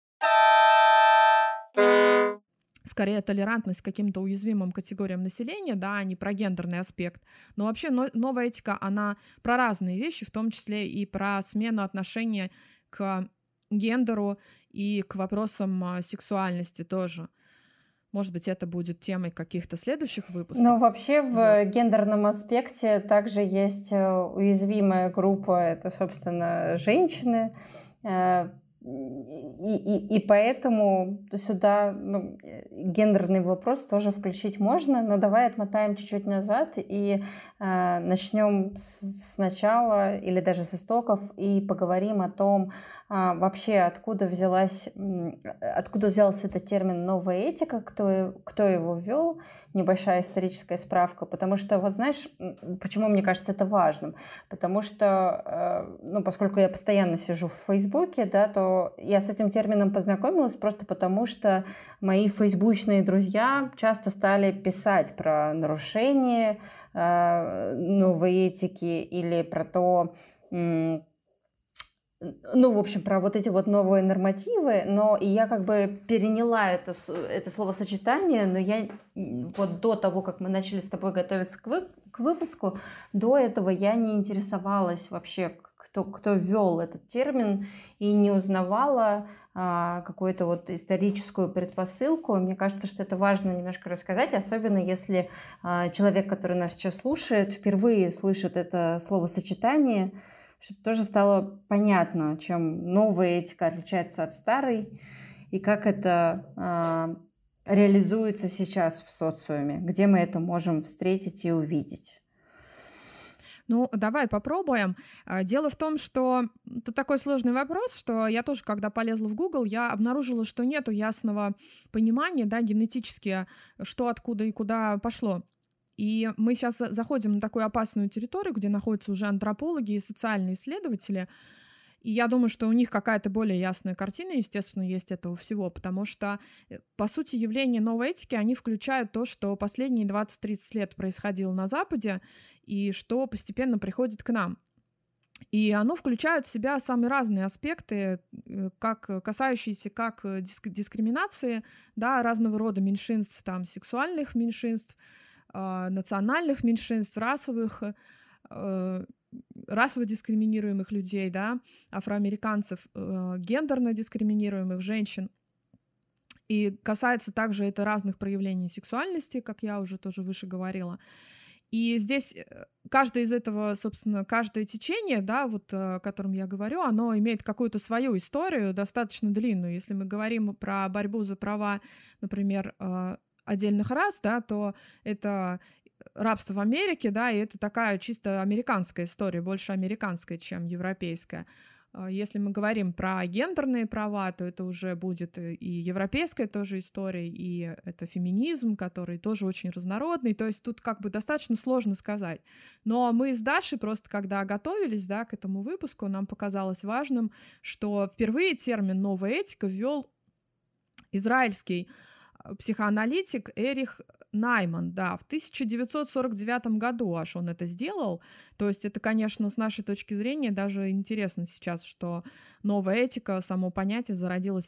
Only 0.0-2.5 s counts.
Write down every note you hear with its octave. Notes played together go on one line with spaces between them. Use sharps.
D#5 E5 G5 A5
G#3 B3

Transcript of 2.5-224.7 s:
скорее толерантность к каким-то уязвимым категориям населения, да, а не про гендерный аспект. Но вообще но, новая этика, она про разные вещи, в том числе и про смену отношения к гендеру и к вопросам а, сексуальности тоже. Может быть, это будет темой каких-то следующих выпусков. Ну, вообще в вот. гендерном аспекте также есть э, уязвимая группа, это, собственно, женщины. Э, и, и, и поэтому сюда ну, гендерный вопрос тоже включить можно, но давай отмотаем чуть-чуть назад и э, начнем с, сначала или даже с истоков и поговорим о том, а, вообще откуда взялась, откуда взялся этот термин «новая этика», кто, кто его ввел, небольшая историческая справка, потому что, вот знаешь, почему мне кажется это важным? Потому что, э, ну, поскольку я постоянно сижу в Фейсбуке, да, то я с этим термином познакомилась просто потому, что мои фейсбучные друзья часто стали писать про нарушение э, новой этики или про то, ну, в общем, про вот эти вот новые нормативы, но и я как бы переняла это, это словосочетание, но я вот до того, как мы начали с тобой готовиться к, вы, к выпуску, до этого я не интересовалась вообще, кто, кто ввел этот термин, и не узнавала а, какую-то вот историческую предпосылку. Мне кажется, что это важно немножко рассказать, особенно если а, человек, который нас сейчас слушает, впервые слышит это словосочетание, чтобы тоже стало понятно, чем новая этика отличается от старой и как это э, реализуется сейчас в социуме, где мы это можем встретить и увидеть. Ну, давай попробуем. А, дело в том, что тут такой сложный вопрос, что я тоже, когда полезла в Google, я обнаружила, что нету ясного понимания, да, генетически, что откуда и куда пошло. И мы сейчас заходим на такую опасную территорию, где находятся уже антропологи и социальные исследователи. И я думаю, что у них какая-то более ясная картина, естественно, есть этого всего, потому что, э, по сути, явления новой этики, они включают то, что последние 20-30 лет происходило на Западе, и что постепенно приходит к нам. И оно включает в себя самые разные аспекты, э, как касающиеся как диск дискриминации, да, разного рода меньшинств, там, сексуальных меньшинств, национальных меньшинств, расовых, э, расово дискриминируемых людей, да, афроамериканцев, э, гендерно дискриминируемых женщин. И касается также это разных проявлений сексуальности, как я уже тоже выше говорила. И здесь э, каждое из этого, собственно, каждое течение, да, вот о котором я говорю, оно имеет какую-то свою историю, достаточно длинную. Если мы говорим про борьбу за права, например, отдельных рас, да, то это рабство в Америке, да, и это такая чисто американская история, больше американская, чем европейская. А если мы говорим про гендерные права, то это уже будет и европейская тоже история, и это феминизм, который тоже очень разнородный. То есть тут как бы достаточно сложно сказать. Но мы с Дашей просто, когда готовились да, к этому выпуску, нам показалось важным, что впервые термин «новая этика» ввел израильский психоаналитик Эрих Найман, да, в 1949 году аж он это сделал. То есть это, конечно, с нашей точки зрения даже интересно сейчас, что новая этика, само понятие зародилось